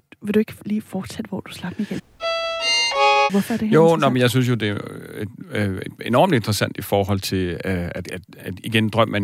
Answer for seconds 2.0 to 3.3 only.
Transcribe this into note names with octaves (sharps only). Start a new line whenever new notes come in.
E5
A#5 C7
G#4 C#5